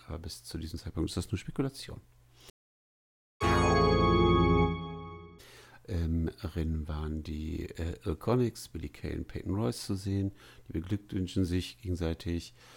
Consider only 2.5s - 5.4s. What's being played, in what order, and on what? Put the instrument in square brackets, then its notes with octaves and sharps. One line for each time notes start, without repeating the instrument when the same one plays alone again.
[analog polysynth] A1 F2 A2 G#4 C#6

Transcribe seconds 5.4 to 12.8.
Ähm, Rennen waren die äh, Iconics, Billy Kay und Peyton Royce zu sehen. Die beglückwünschen sich gegenseitig,